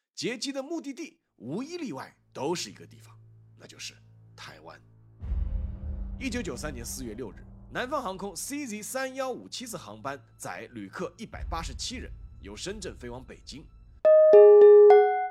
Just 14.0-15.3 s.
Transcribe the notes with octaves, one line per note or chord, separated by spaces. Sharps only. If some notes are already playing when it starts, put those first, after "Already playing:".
D#5
G#4
G#4
F#5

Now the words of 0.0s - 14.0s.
劫机的目的地无一例外都是一个地方，那就是台湾。一九九三年四月六日，南方航空 CZ 三幺五七次航班载旅客一百八十七人，由深圳飞往北京。